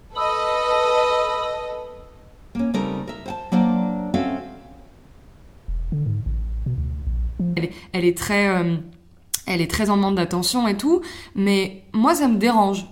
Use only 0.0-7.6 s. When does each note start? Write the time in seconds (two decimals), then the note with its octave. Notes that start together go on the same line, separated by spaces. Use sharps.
0.16 A4 B4 D#5 B5 D#6 E6
2.55 A#3 C#4
2.74 C#3 G3 A3 C4 D#4 A#4
3.07 A#4 E5
3.26 C5 F#5 A5
3.52 F#3 A#3 D4 C5 D5
4.14 C4 C#4 F#4 A4 E5 F5
5.68 E1
5.92 D3
6.06 G#2
6.26 A1
6.66 B2
6.78 D2
7.07 A#1
7.40 F3